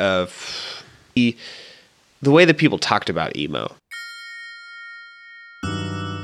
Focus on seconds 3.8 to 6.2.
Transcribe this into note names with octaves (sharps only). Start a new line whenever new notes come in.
F6 A#6 C#7
G2 D#3 F#3 D6 E6 F#6